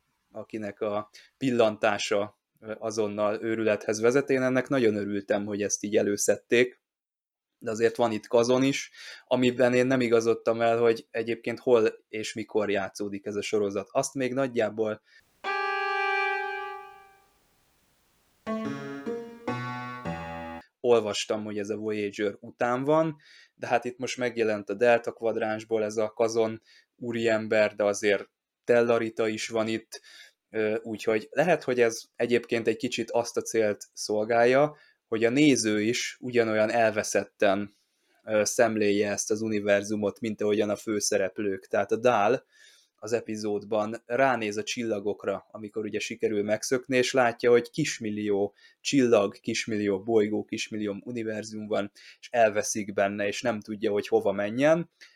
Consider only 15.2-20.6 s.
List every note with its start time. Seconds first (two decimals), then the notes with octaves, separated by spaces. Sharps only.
15.44 G4 G#4
18.47 A3
18.65 C#3
19.06 A#3
19.48 B2
20.05 E2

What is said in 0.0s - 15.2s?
akinek a pillantása azonnal őrülethez vezet. Én ennek nagyon örültem, hogy ezt így előszedték, de azért van itt kazon is, amiben én nem igazodtam el, hogy egyébként hol és mikor játszódik ez a sorozat. Azt még nagyjából